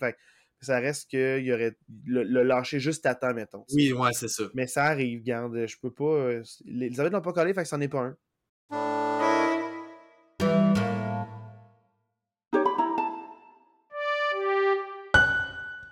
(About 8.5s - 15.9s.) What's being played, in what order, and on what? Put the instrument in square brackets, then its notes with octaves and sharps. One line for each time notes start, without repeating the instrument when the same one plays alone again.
[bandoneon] A2 D4
[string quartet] E4 [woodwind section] A#4 C#5 D#5
[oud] E3 G3
A2 A#3
[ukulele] D#4 G4 C#5
B5
E4 A#5
A5
[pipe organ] D5
G4
[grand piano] F#6